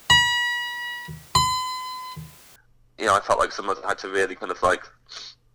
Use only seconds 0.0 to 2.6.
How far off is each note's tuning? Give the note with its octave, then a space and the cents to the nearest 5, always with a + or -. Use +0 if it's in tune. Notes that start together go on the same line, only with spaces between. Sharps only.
B5 -40
B5 +45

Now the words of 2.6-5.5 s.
you know, I felt like sometimes I had to really kind of like